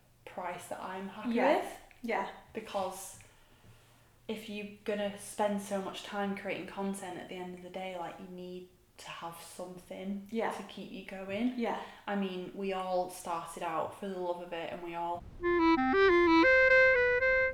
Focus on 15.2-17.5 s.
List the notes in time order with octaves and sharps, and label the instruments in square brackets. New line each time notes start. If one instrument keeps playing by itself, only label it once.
[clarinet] F4
E4
C4
G4
F4
E4
C5
C5
B4
C5